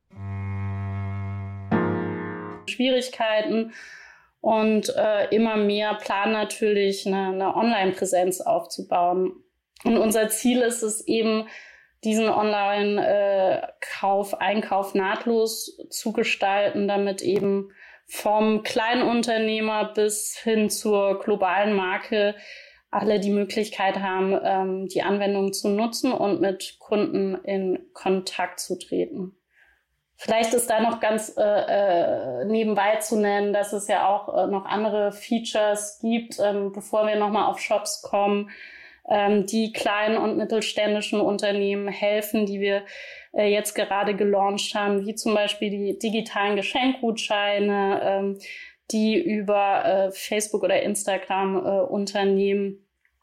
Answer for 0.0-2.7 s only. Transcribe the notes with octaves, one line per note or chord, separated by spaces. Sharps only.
G2
G#2 F3 A#3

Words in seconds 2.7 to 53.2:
Schwierigkeiten. Und äh, immer mehr planen natürlich eine, eine Online-Präsenz aufzubauen. Und unser Ziel ist es eben, diesen Online-Kauf, Einkauf nahtlos zu gestalten, damit eben vom Kleinunternehmer bis hin zur globalen Marke alle die Möglichkeit haben, ähm, die Anwendung zu nutzen und mit Kunden in Kontakt zu treten. Vielleicht ist da noch ganz äh, äh, nebenbei zu nennen, dass es ja auch äh, noch andere Features gibt, ähm, bevor wir nochmal auf Shops kommen, ähm, die kleinen und mittelständischen Unternehmen helfen, die wir äh, jetzt gerade gelauncht haben, wie zum Beispiel die digitalen Geschenkgutscheine, ähm, die über äh, Facebook oder Instagram äh, Unternehmen